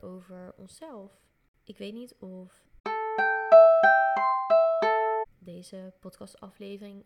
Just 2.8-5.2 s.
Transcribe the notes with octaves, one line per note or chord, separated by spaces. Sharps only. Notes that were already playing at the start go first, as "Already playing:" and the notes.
A4
G5
E5
G5
C6
E5
A4